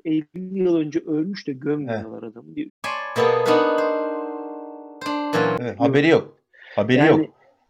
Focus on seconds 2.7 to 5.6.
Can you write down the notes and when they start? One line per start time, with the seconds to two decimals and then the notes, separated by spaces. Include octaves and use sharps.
2.84 C#5 D5 G#5 A5 B5 C6
3.16 B2 A#3 B3 G#4 A4
3.46 B3 D4 D#4 F#4 A#4 B4
3.78 C5
5.01 D4 C5
5.33 A#2 E3 F#3 C#4 F4